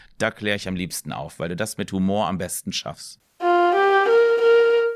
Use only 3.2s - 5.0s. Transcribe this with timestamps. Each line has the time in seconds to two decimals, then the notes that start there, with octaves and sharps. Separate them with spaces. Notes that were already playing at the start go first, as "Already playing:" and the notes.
3.42 F4
3.75 G4
4.09 A#4
4.42 A#4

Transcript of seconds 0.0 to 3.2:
da kläre ich am liebsten auf, weil du das mit Humor am besten schaffst.